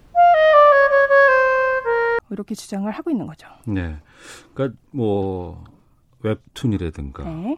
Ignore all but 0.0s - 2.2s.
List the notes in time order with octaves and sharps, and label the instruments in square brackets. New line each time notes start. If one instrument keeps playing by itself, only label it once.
[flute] F5
D#5
D5
C#5
C#5
C#5
C5
A#4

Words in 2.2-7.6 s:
이렇게 주장을 하고 있는 거죠. 네. 그러니까 뭐 웹툰이라든가 네.